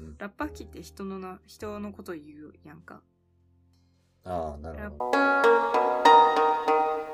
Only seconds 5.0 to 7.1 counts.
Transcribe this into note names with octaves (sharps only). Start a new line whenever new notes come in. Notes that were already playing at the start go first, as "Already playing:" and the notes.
Already playing: B2
C#4
A#3
B2
D#3 A#5
D#3
D#3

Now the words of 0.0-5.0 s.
ラッパ吹きって人のな、人のことを言うやんか。ああ、なるラッほど。